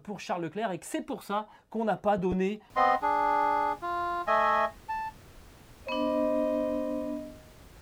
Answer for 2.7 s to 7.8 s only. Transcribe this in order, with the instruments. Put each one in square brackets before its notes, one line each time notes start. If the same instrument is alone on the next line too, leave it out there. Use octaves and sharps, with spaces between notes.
[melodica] B3 C4 D#5 C6
D4 G#4
F4
A3 D#5 E5 G#5
A5
[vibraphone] B3 D4 [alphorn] C5 [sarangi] D#5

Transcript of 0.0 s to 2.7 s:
pour Charles Leclerc et que c'est pour ça qu'on n'a pas donné